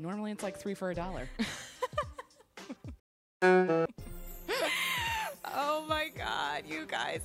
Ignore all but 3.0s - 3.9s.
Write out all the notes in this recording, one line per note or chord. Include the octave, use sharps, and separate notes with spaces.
F#3
E3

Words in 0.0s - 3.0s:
Normally it's like three for a dollar.